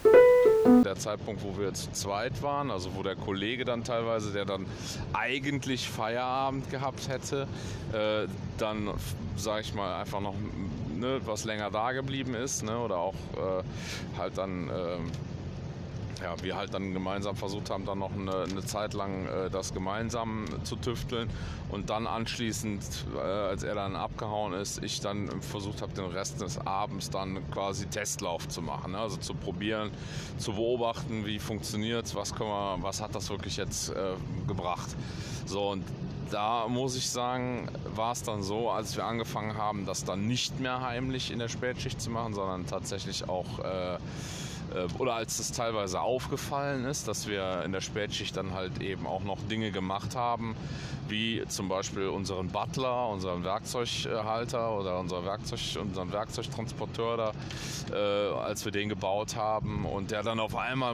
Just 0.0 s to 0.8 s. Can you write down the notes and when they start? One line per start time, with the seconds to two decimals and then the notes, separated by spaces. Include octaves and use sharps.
0.05 A4
0.14 B4
0.45 A4
0.65 B3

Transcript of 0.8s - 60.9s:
der Zeitpunkt, wo wir zu zweit waren, also wo der Kollege dann teilweise, der dann eigentlich Feierabend gehabt hätte, äh, dann, sage ich mal, einfach noch ne, was länger da geblieben ist ne, oder auch äh, halt dann... Ja, wir halt dann gemeinsam versucht haben, dann noch eine, eine Zeit lang äh, das gemeinsam zu tüfteln und dann anschließend, äh, als er dann abgehauen ist, ich dann versucht habe, den Rest des Abends dann quasi Testlauf zu machen, ne? also zu probieren, zu beobachten, wie funktioniert was können wir, was hat das wirklich jetzt äh, gebracht. So und da muss ich sagen, war es dann so, als wir angefangen haben, das dann nicht mehr heimlich in der Spätschicht zu machen, sondern tatsächlich auch äh, oder als es teilweise aufgefallen ist, dass wir in der Spätschicht dann halt eben auch noch Dinge gemacht haben, wie zum Beispiel unseren Butler, unseren Werkzeughalter oder unser Werkzeug, unseren Werkzeugtransporteur da, äh, als wir den gebaut haben und der dann auf einmal